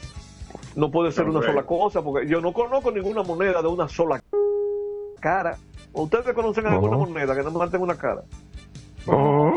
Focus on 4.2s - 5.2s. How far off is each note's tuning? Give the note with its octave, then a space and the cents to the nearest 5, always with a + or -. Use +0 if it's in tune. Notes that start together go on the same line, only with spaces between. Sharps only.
G#4 -25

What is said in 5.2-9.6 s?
cara. ¿Ustedes conocen alguna No. moneda que no más tenga una cara?